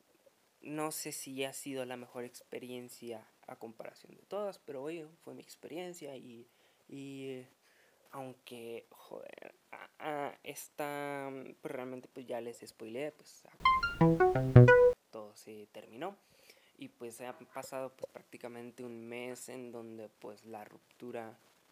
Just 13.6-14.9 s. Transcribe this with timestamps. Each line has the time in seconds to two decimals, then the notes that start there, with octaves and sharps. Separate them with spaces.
13.65 C6
13.83 F6
14.01 E3
14.20 F#4
14.35 C3
14.56 B2
14.68 B4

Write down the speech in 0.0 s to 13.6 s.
no sé si ha sido la mejor experiencia a comparación de todas, pero oye, fue mi experiencia y, y aunque, joder, esta, pues realmente pues ya les spoileé, pues